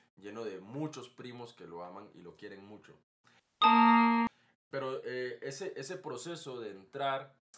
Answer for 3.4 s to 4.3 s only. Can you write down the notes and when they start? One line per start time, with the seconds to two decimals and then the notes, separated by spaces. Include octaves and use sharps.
3.62 A#3 A5 D#6